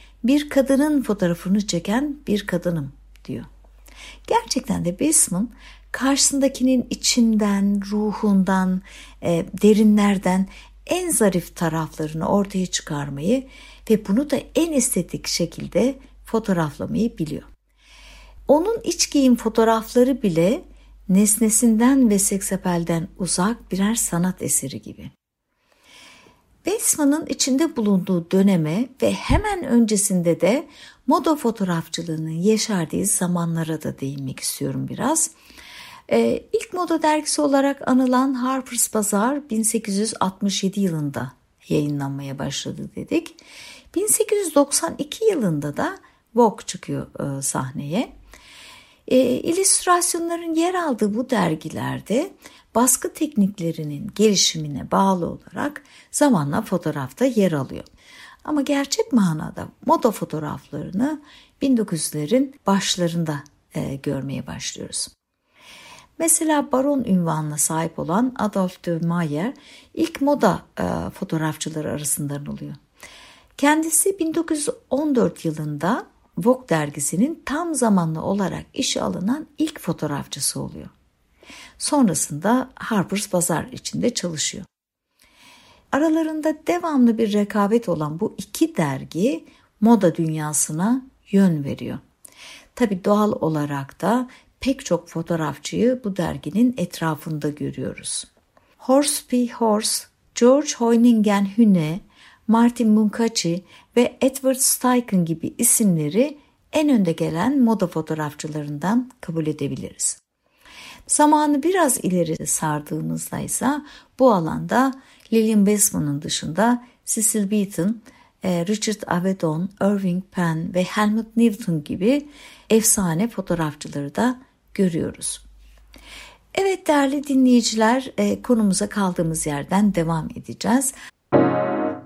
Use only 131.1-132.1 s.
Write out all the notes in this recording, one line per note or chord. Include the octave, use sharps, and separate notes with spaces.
G#2 C3 F3 A#3 C#4 D#4